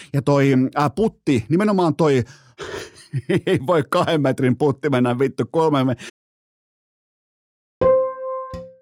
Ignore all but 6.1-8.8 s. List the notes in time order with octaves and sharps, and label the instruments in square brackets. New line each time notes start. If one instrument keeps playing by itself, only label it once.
[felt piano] C5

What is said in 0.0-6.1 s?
Ja toi ää, putti, nimenomaan toi ei voi kahden metrin putti mennä vittu kolme,